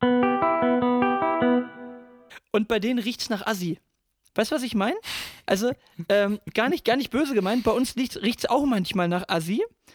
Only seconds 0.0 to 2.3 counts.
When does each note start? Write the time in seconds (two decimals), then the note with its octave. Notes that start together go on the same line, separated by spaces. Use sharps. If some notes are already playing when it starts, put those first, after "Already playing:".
0.03 B3
0.23 G4
0.42 E4
0.62 B3
0.82 B3
1.02 G4
1.22 E4
1.42 B3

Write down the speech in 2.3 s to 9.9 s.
und bei denen riecht es nach Assi. Weißt du, was ich meine? Also, ähm, gar, nicht, gar nicht böse gemeint, bei uns riecht es auch manchmal nach Assi.